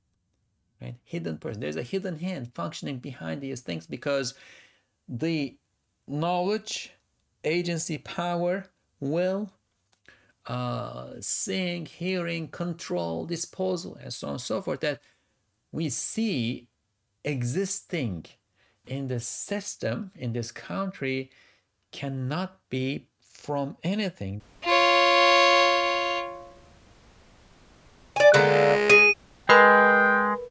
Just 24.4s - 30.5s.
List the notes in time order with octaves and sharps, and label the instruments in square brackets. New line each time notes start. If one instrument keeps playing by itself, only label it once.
[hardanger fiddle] F4 C#5
[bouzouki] D5 G#5
[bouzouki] D3 A#3 B3 [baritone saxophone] G#3
[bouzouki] G#4 [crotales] D#7
[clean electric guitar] G#3 [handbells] A#4 B4 B5 [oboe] G5